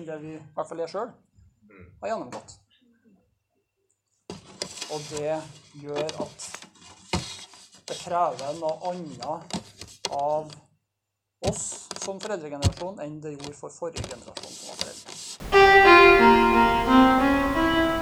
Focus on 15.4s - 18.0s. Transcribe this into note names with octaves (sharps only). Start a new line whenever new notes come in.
G4
F4
A#3
A#3
C4
C#4
E4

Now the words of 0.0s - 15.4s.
det vi i hvert fall er sjøl har gjennomgått. Og det gjør at det krever noe annet av oss som foreldregenerasjon enn det gjorde for forrige generasjon som var foreldre.